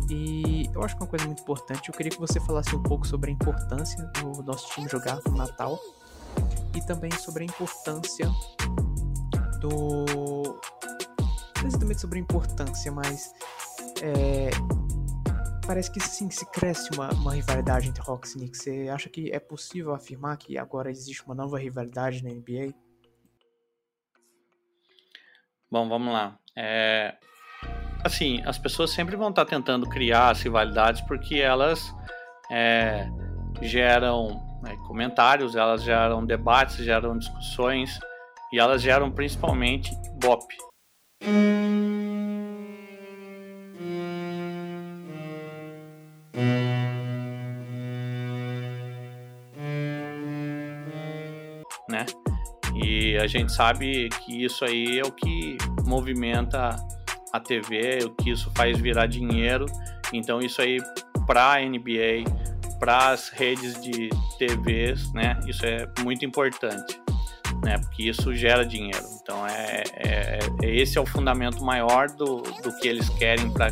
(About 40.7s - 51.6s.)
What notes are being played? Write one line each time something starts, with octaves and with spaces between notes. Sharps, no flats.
G#3
G#3
G3
F3
D#3
B2
B2
B2
D3
D3
D#3